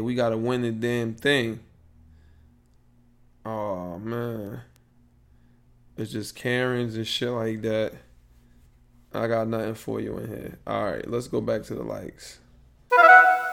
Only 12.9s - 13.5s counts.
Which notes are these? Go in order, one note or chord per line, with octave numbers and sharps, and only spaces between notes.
B4
F5
E5
F#5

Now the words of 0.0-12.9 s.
We gotta win the damn thing. Oh man. It's just Karens and shit like that. I got nothing for you in here. Alright, let's go back to the likes.